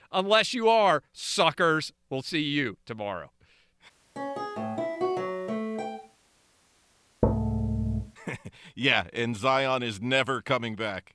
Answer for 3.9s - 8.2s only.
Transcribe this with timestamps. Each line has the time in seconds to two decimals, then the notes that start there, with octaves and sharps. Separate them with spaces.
4.16 C#4
4.36 G#4
4.56 A2
4.78 E4
5.01 F#4
5.17 F#3
5.48 A3
5.78 G5
7.23 C2 G#2 G#3 A3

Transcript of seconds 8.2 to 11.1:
Yeah, and Zion is never coming back.